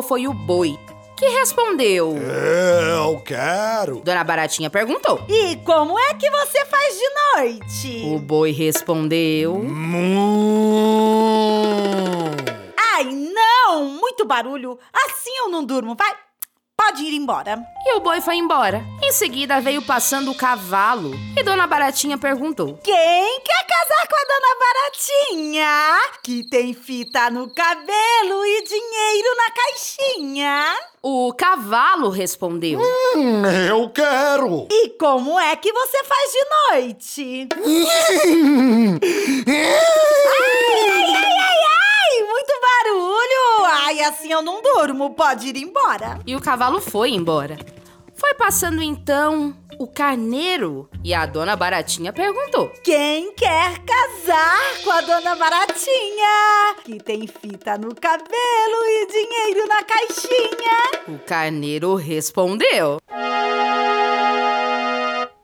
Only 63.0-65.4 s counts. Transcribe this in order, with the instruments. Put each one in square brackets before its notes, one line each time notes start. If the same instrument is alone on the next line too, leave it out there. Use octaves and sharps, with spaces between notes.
[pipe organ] B3 D#5 F5 [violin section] G#4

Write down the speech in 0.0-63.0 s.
foi o boi, que respondeu. Eu quero. Dona Baratinha perguntou. E como é que você faz de noite? O boi respondeu. Hum. Ai, não! Muito barulho. Assim eu não durmo. Vai, pode ir embora. E o boi foi embora. Em seguida veio passando o cavalo e Dona Baratinha perguntou. Quem quer casar com a dona Baratinha? Que tem fita no cabelo e dinheiro na caixinha. O cavalo respondeu. Hum, eu quero. E como é que você faz de noite? Ai, ai, ai, ai! Assim eu não durmo. Pode ir embora. E o cavalo foi embora. Foi passando então o carneiro e a dona Baratinha perguntou: Quem quer casar com a dona Baratinha? Que tem fita no cabelo e dinheiro na caixinha. O carneiro respondeu: